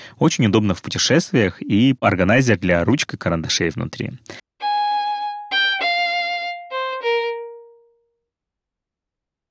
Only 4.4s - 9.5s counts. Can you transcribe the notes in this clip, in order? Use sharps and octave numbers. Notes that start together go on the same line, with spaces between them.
G#5
G5
F5
C5
A#4